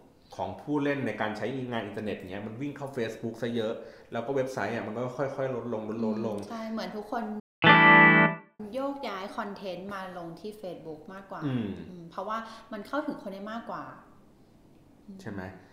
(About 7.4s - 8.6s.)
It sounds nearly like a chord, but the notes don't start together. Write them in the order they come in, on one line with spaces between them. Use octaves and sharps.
E3 A3 D4 G3 E4